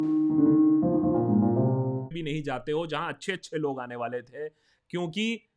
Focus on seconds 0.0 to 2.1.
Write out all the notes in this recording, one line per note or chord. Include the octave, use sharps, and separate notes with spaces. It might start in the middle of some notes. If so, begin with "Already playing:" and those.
Already playing: D#3
D#3
D3
D#3
F3
D#3
F3
A#2
G#2
A#2
C3